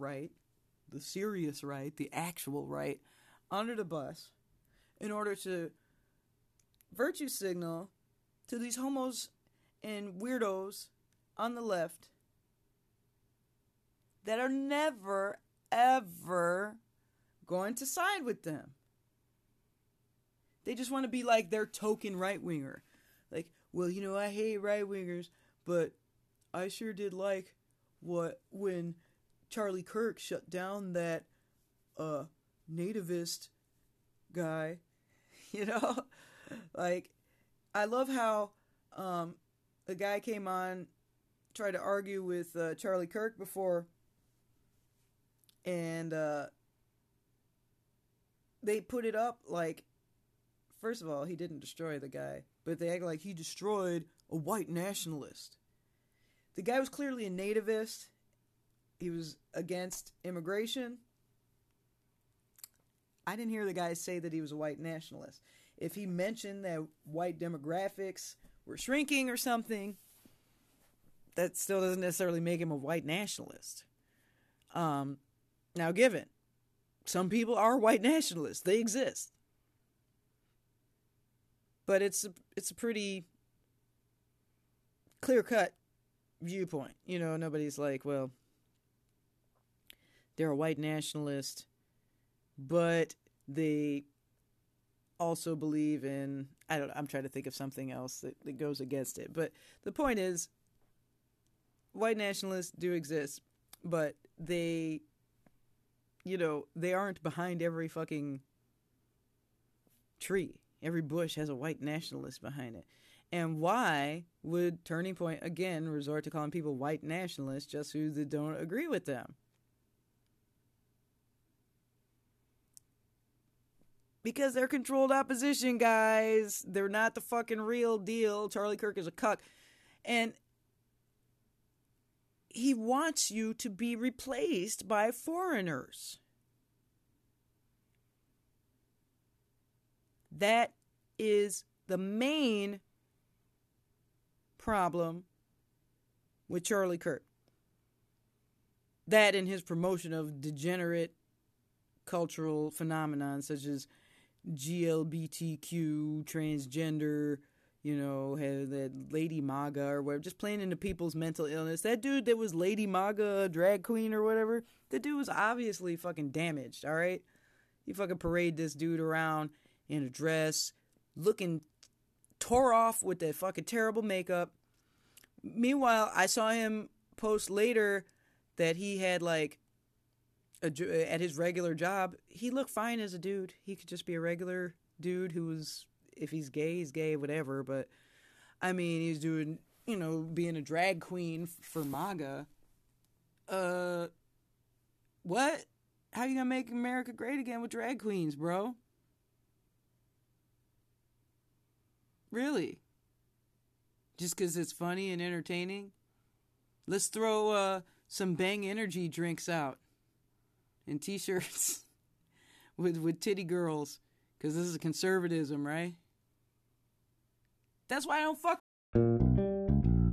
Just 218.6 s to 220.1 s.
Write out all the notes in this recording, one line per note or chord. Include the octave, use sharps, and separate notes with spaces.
A#2
B1
G3
C#2
A#1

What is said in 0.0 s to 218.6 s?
right, the serious right, the actual right, under the bus in order to virtue signal to these homos and weirdos on the left that are never, ever going to side with them. They just want to be like their token right winger. Like, well, you know, I hate right wingers, but I sure did like what when Charlie Kirk shut down that uh nativist guy, you know? like I love how um a guy came on tried to argue with uh, Charlie Kirk before and uh, they put it up like first of all he didn't destroy the guy but they act like he destroyed a white nationalist the guy was clearly a nativist he was against immigration. I didn't hear the guy say that he was a white nationalist. If he mentioned that white demographics were shrinking or something that still doesn't necessarily make him a white nationalist. Um, now, given some people are white nationalists, they exist, but it's a, it's a pretty clear cut viewpoint. You know, nobody's like, well, they're a white nationalist, but they also believe in I don't I'm trying to think of something else that, that goes against it. But the point is white nationalists do exist, but they you know, they aren't behind every fucking tree. Every bush has a white nationalist behind it. And why would Turning Point again resort to calling people white nationalists just who they don't agree with them? Because they're controlled opposition, guys. They're not the fucking real deal. Charlie Kirk is a cuck. And he wants you to be replaced by foreigners. That is the main problem with Charlie Kirk. That and his promotion of degenerate cultural phenomenon such as GLBTQ, transgender, you know, had that Lady Maga or whatever, just playing into people's mental illness. That dude that was Lady Maga, drag queen or whatever, the dude was obviously fucking damaged, all right? You fucking parade this dude around in a dress, looking tore off with that fucking terrible makeup. Meanwhile, I saw him post later that he had like a, at his regular job, he looked fine as a dude. He could just be a regular dude who was if he's gay, he's gay, whatever. But I mean, he's doing, you know, being a drag queen for MAGA. Uh, what? How you gonna make America great again with drag queens, bro? Really? Just because it's funny and entertaining? Let's throw uh, some Bang Energy drinks out and T-shirts with with titty girls, because this is conservatism, right? That's why I don't fuck